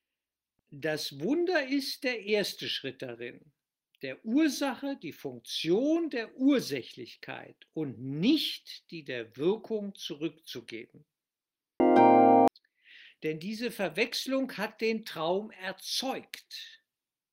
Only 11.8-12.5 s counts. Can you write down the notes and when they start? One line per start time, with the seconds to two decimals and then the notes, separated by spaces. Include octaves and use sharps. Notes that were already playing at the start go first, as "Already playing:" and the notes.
Already playing: D#3 C4 F4 G4 F5
11.96 A#2 A#3 G5